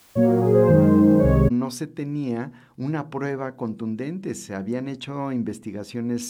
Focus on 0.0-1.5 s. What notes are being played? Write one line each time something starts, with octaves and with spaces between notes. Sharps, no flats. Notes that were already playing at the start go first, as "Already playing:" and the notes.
A#2 F#3 A#3 C#5
G#4
C5
F#2 D#3 G#3
C2 C3 D#3 G#3 C#5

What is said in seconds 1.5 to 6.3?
no se tenía una prueba contundente. Se habían hecho investigaciones